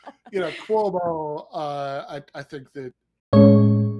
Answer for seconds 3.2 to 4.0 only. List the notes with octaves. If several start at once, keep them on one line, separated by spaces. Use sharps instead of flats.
A2 G#3 C#4 C#5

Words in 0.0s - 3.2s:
you know, Cuomo. Uh, I, I think that,